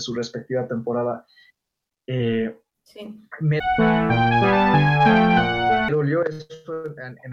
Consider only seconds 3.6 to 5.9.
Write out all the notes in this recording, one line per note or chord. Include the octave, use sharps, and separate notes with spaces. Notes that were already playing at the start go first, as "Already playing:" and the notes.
Already playing: F#5
E3 A3
A#2 G5
G#5
G3 B3
A5
D3 G#5
G#5
F3 A3 G5
G5
A#2 F#5
A3